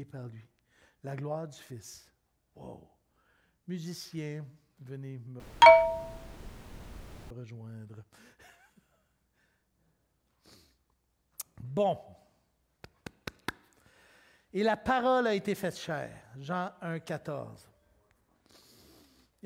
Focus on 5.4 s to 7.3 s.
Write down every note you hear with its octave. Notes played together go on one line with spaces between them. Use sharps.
E5 A#5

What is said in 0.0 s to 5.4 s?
par lui. La gloire du Fils. Wow! Musiciens, venez me